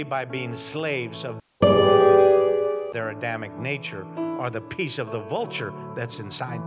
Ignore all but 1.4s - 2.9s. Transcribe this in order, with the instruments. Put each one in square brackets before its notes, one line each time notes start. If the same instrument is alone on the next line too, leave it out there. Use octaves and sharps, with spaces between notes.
[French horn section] G4 G#4 B4 [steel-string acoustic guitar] D5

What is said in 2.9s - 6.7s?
their Adamic nature or the piece of the vulture that's inside